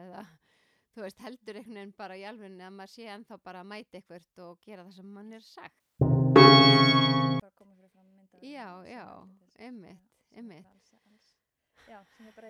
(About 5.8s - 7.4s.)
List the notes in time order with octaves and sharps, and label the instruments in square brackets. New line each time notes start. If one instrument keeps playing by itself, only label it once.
[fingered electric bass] C3 D#3
[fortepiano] C#3 [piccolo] C#6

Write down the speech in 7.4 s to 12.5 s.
Bara koma fyrir fram mynda Já, já. Alls, alls, já, sem er bara